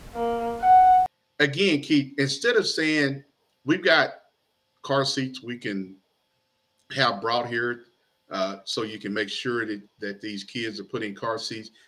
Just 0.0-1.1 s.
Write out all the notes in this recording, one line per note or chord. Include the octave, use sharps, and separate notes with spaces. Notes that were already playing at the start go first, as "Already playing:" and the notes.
A#3
F#5